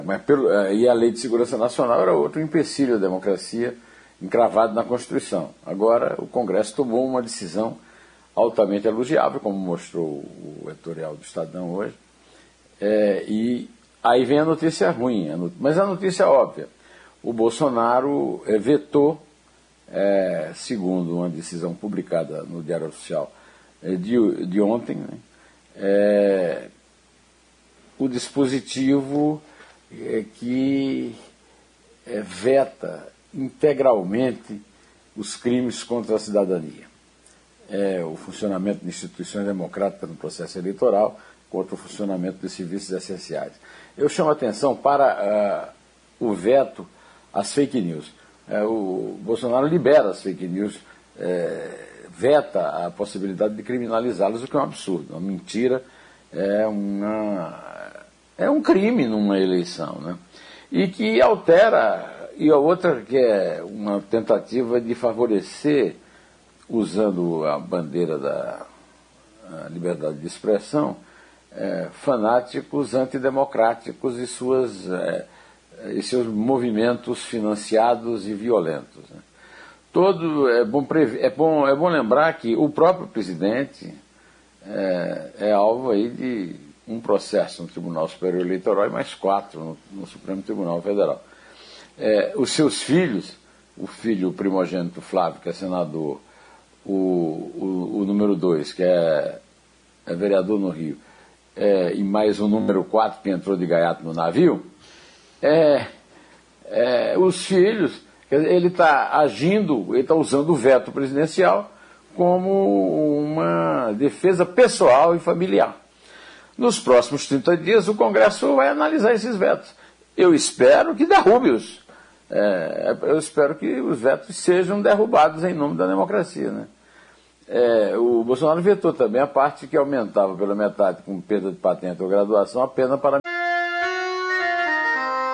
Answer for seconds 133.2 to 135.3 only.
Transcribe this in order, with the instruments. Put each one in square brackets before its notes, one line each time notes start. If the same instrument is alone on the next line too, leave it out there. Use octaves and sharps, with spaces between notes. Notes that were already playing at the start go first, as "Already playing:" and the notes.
[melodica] F4 F5
F#4 F#5
D#5
F4 F5
F5
D#4 D#5
A#4
C4 C5